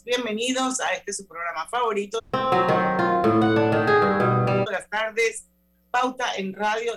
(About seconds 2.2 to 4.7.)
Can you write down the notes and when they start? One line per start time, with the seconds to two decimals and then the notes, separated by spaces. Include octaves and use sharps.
2.33 C4
2.52 F#3
2.69 D#3
2.99 F4
3.24 A2
3.42 F#5
3.56 D4
3.72 D#3
3.87 G#4
4.02 G2
4.20 B2
4.47 G3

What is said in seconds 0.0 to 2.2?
bienvenidos a este su programa favorito